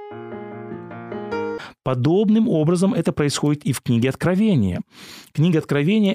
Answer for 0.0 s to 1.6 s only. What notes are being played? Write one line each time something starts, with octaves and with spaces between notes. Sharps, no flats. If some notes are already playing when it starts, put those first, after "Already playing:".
Already playing: G#4
A#2
G#3
A#2
F3
A#2
G#3
G#2 A#4